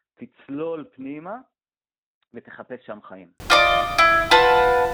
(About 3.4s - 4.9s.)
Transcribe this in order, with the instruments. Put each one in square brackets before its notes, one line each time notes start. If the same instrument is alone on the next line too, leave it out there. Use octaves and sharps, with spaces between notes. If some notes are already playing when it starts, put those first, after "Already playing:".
[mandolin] F4 D5 D#5
E4
F4 B4 F#5 A5